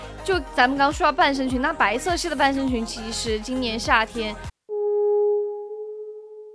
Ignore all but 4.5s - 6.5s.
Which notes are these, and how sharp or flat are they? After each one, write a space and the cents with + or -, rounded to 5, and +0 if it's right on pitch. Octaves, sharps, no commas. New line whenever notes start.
G#4 -5
G#4 +45